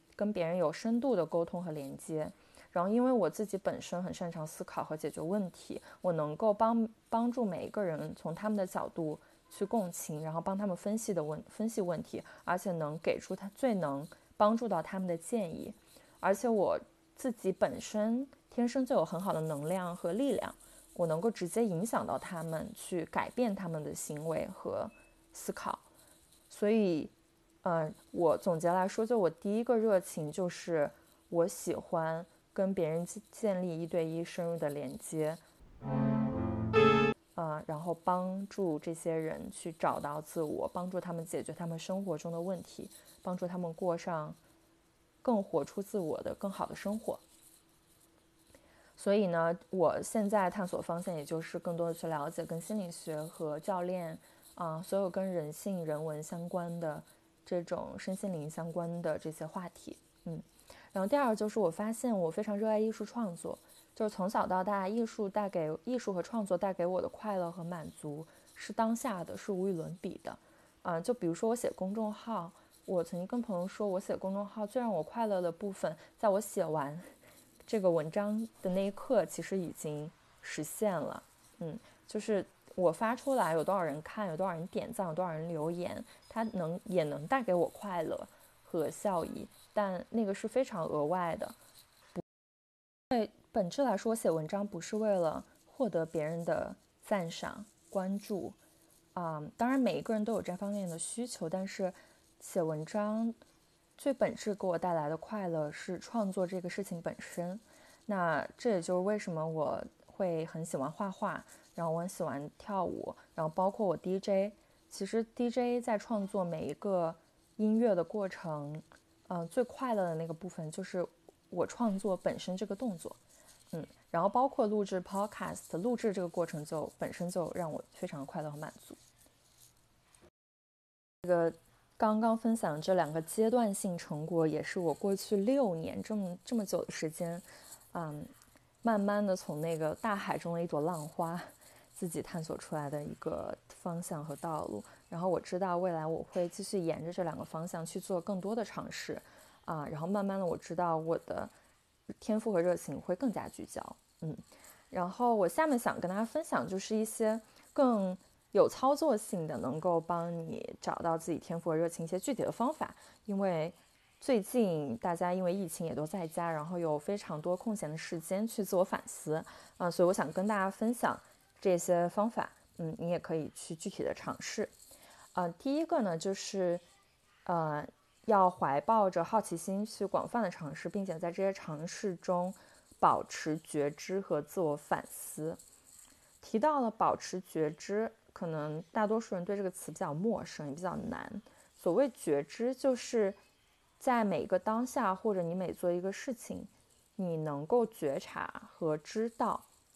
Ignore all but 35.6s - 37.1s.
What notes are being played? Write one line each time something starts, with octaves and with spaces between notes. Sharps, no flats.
C#3 A3 C4
F2 A2
C#3 A3 A#3 G#4 A4